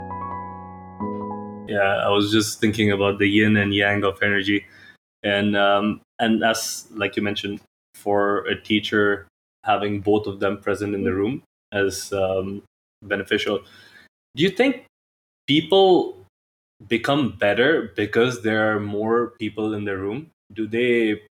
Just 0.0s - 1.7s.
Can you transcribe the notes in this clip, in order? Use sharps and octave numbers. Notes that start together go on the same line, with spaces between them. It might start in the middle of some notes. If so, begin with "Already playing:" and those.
Already playing: F#2 F#3 B3 G#5
B5
C#6
B5
G#2 G#3 B3 B5
B5
G#5